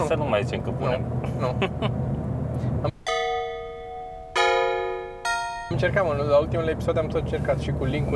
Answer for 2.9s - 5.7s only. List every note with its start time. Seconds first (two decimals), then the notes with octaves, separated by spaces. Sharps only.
3.07 A#4 E5 F#5
4.36 F#4 A#4 C5 F5 G#5
5.25 F5 A#5 F6 A#6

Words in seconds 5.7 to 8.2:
încercat, mă, la ultimele episoade am tot încercat și cu link-uri.